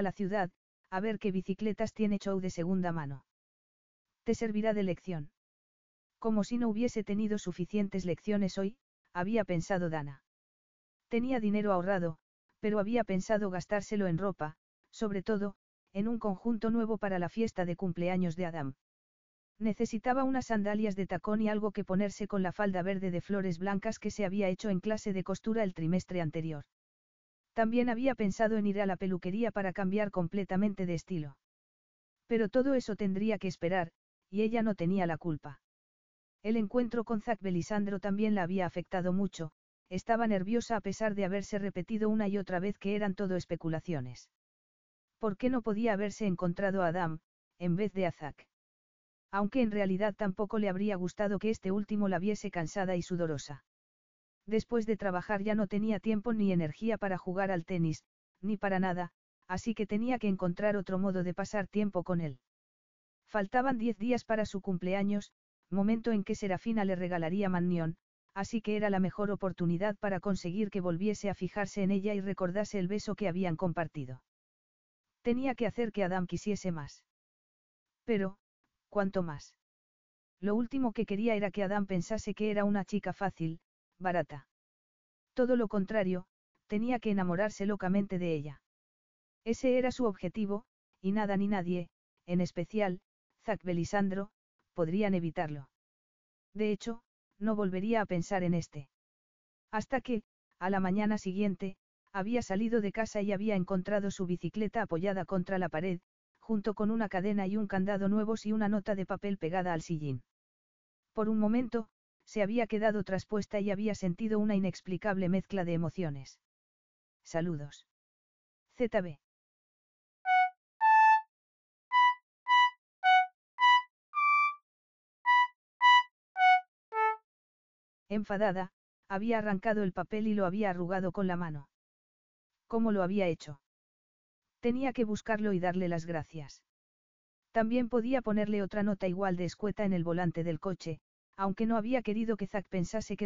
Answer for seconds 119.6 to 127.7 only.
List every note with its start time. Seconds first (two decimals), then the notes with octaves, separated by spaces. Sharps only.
120.27 F#5
120.82 A5
121.93 B5
122.49 B5
123.04 F#5
123.60 B5
124.16 D6
125.27 B5
125.82 B5
126.38 F#5
126.94 A4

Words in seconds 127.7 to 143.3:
Enfadada, había arrancado el papel y lo había arrugado con la mano. ¿Cómo lo había hecho? Tenía que buscarlo y darle las gracias. También podía ponerle otra nota igual de escueta en el volante del coche, aunque no había querido que Zack pensase que